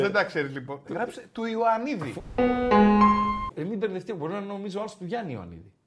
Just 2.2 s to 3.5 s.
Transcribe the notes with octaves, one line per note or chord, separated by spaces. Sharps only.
B3
G#3
C6